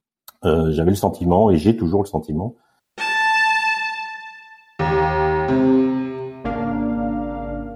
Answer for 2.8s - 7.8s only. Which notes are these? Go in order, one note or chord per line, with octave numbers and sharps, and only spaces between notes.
A5
D#2
C3
G#1 C#3 A#3 D4 F5